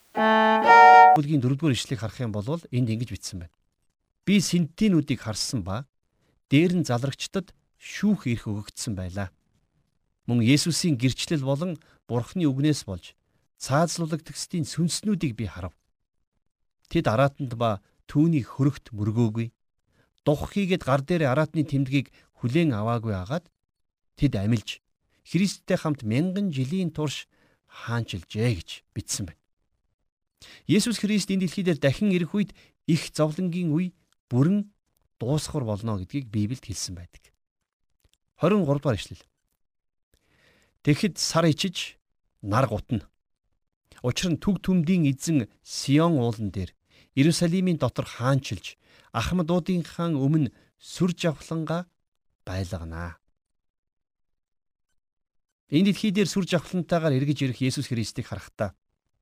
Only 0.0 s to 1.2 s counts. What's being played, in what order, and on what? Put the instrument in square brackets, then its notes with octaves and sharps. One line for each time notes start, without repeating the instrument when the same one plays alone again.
[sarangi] A3 [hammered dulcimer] G#5
[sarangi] A#4 [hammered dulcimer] D5 F#5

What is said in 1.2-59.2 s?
бүлгийн 4 дугаар ишлэгийг харах юм бол энд ингэж бичсэн байна. Би синтинүүдийг харсан ба дээр нь залрагчдад шүүх эрх өгөгдсөн байлаа. Мөн Есүсийн гэрчлэл болон Бурхны үгнээс болж цаазлуулагдсдийн сүнснүүдийг би харав. Тэд араатанд ба түүний хөрөгт мөргөөгүй. Дух хийгээд гар дээр араатны тэмдгийг хүлээн аваагүй агаад тэд амилж Христтэй хамт мянган жилийн турш хаанчилжээ гэж бичсэн байна. Есүс Христ энэ дэлхий дээр дахин ирэх үед их зовлонгийн үе бүрэн дуусгар болно гэдгийг Библиэд хэлсэн байдаг. 23 дугаар ишлэл. Тэгэхэд сар ичиж нар гутна. Учир нь төг төмдийн эзэн Сион уулан дээр Иерусалимийн дотор хаанчилж Ахмадуудынхаа өмнө сүр жавхланга байлгана. Энэ дэлхий дээр сүр жавхлантайгаар эргэж ирэх Есүс Христийг харахтаа